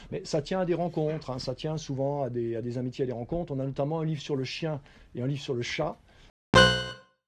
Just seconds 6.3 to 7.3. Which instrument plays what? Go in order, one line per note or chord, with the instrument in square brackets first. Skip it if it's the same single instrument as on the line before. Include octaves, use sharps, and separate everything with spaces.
[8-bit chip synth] B1 C5 F#6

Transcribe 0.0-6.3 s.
mais ça tient à des rencontres, hein, ça tient souvent à des, à des amitiés, à des rencontres. On a notamment un livre sur le chien et un livre sur le chat.